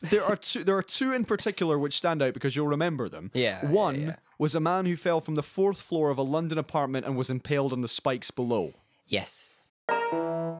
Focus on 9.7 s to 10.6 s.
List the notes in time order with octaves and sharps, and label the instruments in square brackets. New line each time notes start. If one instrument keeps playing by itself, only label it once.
[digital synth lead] A#4 [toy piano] D5 A#5
[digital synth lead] E3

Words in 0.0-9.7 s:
there are two there are two in particular which stand out because you'll remember them. Yeah, One yeah, yeah. was a man who fell from the fourth floor of a London apartment and was impaled on the spikes below. Yes.